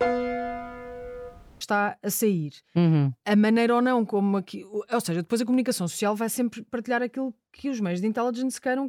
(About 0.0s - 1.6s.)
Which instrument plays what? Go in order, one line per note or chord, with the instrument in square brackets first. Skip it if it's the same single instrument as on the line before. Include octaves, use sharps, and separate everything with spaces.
[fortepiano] B3 F5